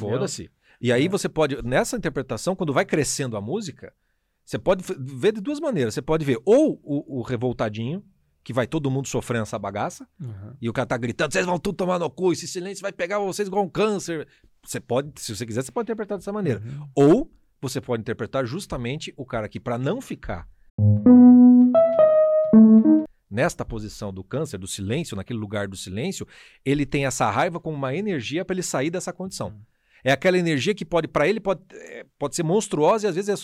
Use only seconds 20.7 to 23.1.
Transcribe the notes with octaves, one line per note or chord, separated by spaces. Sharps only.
G#2
B3
E5
D#5
A3
D#4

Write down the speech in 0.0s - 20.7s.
Foda-se. E aí você pode, nessa interpretação, quando vai crescendo a música, você pode ver de duas maneiras. Você pode ver ou o, o revoltadinho, que vai todo mundo sofrendo essa bagaça, Uhum. e o cara tá gritando, vocês vão tudo tomar no cu, esse silêncio vai pegar vocês igual um câncer. Você pode, se você quiser, você pode interpretar dessa maneira. Ou você pode interpretar justamente o cara que, para não ficar